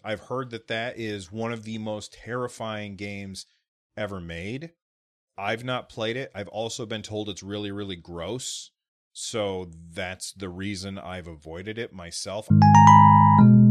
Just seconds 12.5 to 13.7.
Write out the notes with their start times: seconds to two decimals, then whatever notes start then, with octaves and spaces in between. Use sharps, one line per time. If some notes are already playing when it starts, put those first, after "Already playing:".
Already playing: G#2 D#3 G#3
12.62 G#5
12.75 A#5
12.87 B5
13.39 B2 G#3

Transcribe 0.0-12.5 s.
I've heard that that is one of the most terrifying games ever made. I've not played it. I've also been told it's really really gross. So that's the reason I've avoided it myself.